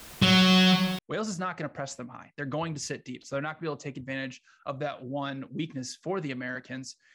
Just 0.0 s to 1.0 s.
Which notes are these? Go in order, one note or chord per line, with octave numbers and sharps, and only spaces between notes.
F#3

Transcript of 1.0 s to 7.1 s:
Wales is not going to press them high. They're going to sit deep. So they're not going to be able to take advantage of that one weakness for the Americans.